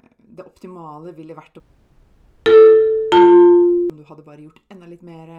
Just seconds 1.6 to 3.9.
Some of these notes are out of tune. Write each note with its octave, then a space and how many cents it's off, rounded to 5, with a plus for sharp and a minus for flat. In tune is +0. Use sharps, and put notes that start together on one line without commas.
F4 -40 A4 +0
F4 +0 A5 +30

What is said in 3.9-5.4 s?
om du hadde bare gjort enda litt mer,